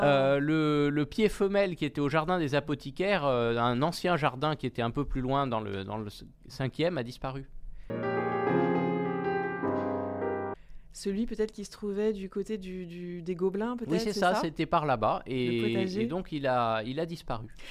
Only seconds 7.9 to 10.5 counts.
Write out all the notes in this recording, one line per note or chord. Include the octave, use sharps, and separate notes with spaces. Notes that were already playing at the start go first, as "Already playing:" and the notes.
Already playing: A#2 F3 G#3 D#4 A#4 C#5
G4
G#4
G4
C#3 F3 C4 G#4
G#4
G4
G4
G4
G2 G3 C4 D#4 G#4
G4 A#4